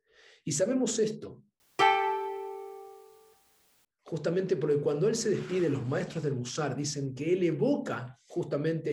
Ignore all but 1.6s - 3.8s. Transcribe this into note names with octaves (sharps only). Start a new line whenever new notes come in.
G4 A4 G5 A5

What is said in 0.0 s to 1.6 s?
Y sabemos esto